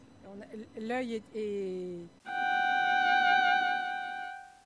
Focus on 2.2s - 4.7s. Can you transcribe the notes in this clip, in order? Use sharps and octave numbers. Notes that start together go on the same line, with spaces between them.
F#5 G5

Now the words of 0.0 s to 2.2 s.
L'œil est,